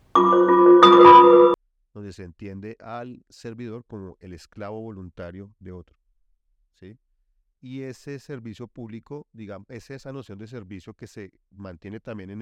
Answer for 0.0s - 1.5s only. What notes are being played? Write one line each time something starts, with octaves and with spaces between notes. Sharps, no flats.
F4 D6
C5
F4
C5
F4 D#6
D6
B4
B5
F4
B4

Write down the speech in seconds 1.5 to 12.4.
donde se entiende al servidor como el esclavo voluntario de otro. ¿sí? Y ese servicio público, digamos, es esa noción de servicio que se mantiene también en